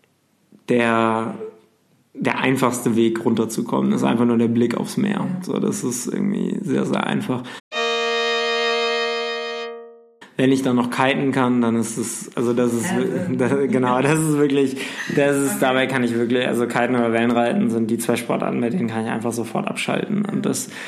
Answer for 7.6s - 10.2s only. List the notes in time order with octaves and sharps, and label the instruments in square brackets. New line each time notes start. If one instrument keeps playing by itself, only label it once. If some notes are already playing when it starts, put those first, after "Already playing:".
[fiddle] A#3 D#5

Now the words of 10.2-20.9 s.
Wenn ich dann noch kiten kann, dann ist es, also das ist, das, genau, das ist wirklich, das ist, dabei kann ich wirklich, also kiten oder Wellenreiten sind die zwei Sportarten, mit denen kann ich einfach sofort abschalten. Und das